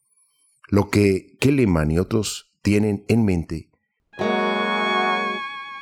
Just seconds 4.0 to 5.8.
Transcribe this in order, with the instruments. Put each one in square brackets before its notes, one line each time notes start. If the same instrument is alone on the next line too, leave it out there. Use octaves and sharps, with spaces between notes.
[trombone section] F#2 F#4 [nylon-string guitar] F#3 G#3 A#3 [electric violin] G#5 C#6